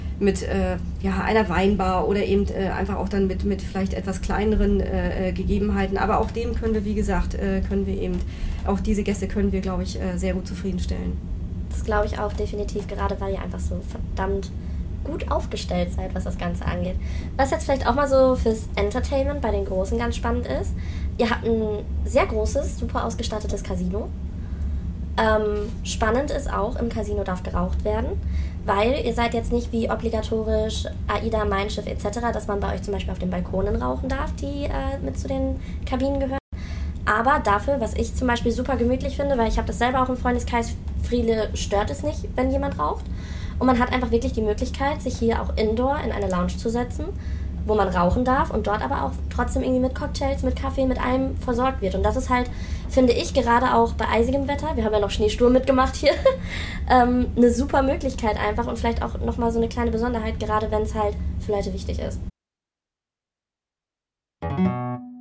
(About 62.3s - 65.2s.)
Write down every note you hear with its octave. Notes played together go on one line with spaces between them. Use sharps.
E2
C#3
F#3
B2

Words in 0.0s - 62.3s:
mit äh, ja, einer Weinbar oder eben äh, einfach auch dann mit, mit vielleicht etwas kleineren äh, Gegebenheiten. Aber auch dem können wir, wie gesagt, können wir eben, auch diese Gäste können wir, glaube ich, sehr gut zufriedenstellen. Das glaube ich auch definitiv, gerade weil ihr einfach so verdammt gut aufgestellt seid, was das Ganze angeht. Was jetzt vielleicht auch mal so fürs Entertainment bei den Großen ganz spannend ist, ihr habt ein sehr großes, super ausgestattetes Casino. Ähm, spannend ist auch, im Casino darf geraucht werden, weil ihr seid jetzt nicht wie obligatorisch AIDA, Mein Schiff etc., dass man bei euch zum Beispiel auf den Balkonen rauchen darf, die äh, mit zu den Kabinen gehören. Aber dafür, was ich zum Beispiel super gemütlich finde, weil ich habe das selber auch im Freundeskreis, Friede stört es nicht, wenn jemand raucht. Und man hat einfach wirklich die Möglichkeit, sich hier auch indoor in eine Lounge zu setzen, wo man rauchen darf und dort aber auch trotzdem irgendwie mit Cocktails, mit Kaffee, mit allem versorgt wird. Und das ist halt, finde ich, gerade auch bei eisigem Wetter, wir haben ja noch Schneesturm mitgemacht hier, ähm, eine super Möglichkeit einfach und vielleicht auch nochmal so eine kleine Besonderheit, gerade wenn es halt für Leute wichtig ist.